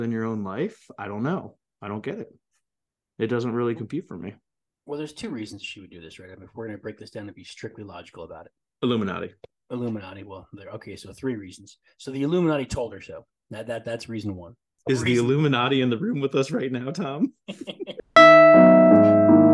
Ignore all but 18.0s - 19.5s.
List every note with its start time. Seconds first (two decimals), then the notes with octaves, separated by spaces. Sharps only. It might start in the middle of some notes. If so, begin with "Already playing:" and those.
18.16 D#3 E5
18.54 F#3 B3 D#4
18.91 G#2
19.28 D#3 A#3 E4